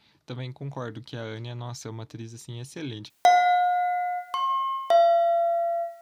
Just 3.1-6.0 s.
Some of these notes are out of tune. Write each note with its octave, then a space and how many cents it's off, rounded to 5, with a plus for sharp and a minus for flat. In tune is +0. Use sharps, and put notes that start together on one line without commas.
F5 +45
C6 +45
F5 -45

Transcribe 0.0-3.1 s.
Também concordo que a Anya, nossa, é uma atriz, assim, excelente.